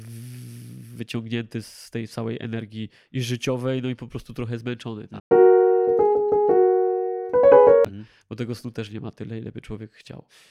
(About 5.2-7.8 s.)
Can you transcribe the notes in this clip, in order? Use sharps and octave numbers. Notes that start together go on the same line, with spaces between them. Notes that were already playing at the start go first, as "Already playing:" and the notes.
F#4 A#4
A#4
G#4
G#4
G#4
F#4 A#4
B4
C#5
G#4 B4
A#4 C#5